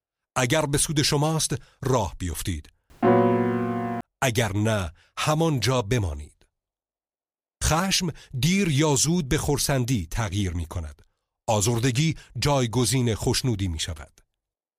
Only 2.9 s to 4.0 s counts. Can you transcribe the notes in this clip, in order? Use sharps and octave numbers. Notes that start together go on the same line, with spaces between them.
A#2 F#3 B3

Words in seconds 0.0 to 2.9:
اگر به سود شماست راه بیفتید.